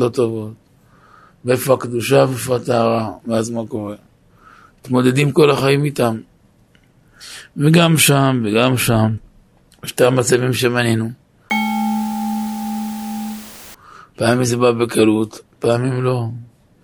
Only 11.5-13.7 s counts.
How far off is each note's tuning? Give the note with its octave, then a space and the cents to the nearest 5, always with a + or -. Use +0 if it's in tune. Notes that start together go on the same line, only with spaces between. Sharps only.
A3 -35 G5 +40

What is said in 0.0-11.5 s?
לא טובות. ואיפה הקדושה ואיפה הטהרה, ואז מה קורה? מתמודדים כל החיים איתם. וגם שם וגם שם, שתי המצבים שמנינו.